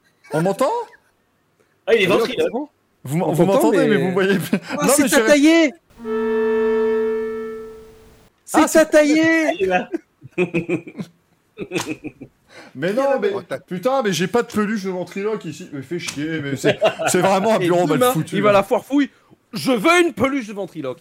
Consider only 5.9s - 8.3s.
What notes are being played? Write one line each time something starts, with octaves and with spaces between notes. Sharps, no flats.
A#3 A4